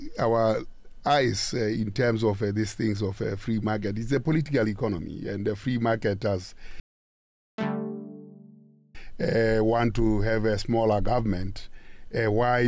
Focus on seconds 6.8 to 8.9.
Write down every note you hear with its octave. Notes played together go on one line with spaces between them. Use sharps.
D3 G3 A3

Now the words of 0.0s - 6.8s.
our eyes uh, in terms of uh, these things of uh, free market. It's a political economy, and the free marketers